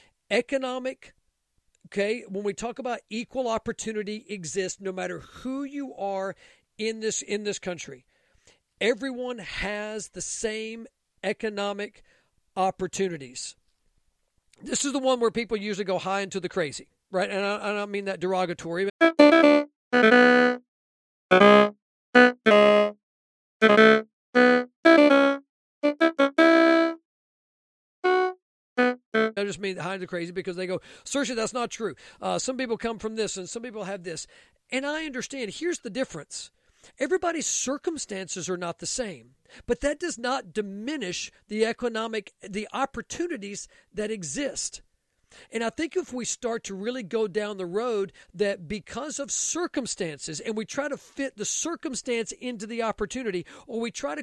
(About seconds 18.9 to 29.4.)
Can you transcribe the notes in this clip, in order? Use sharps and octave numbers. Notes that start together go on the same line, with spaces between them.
E4
D4
E4
D4
B3
A3
B3
F#3
G#3
B3
A3
G#3
A3
G#3
A3
B3
E4
D4
C#4
D4
E4
C#4
E4
F#4
B3
A3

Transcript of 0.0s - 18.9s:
Economic, okay, when we talk about equal opportunity exists no matter who you are in this in this country everyone has the same economic opportunities. This is the one where people usually go high into the crazy. Right, and I, I don't mean that derogatory.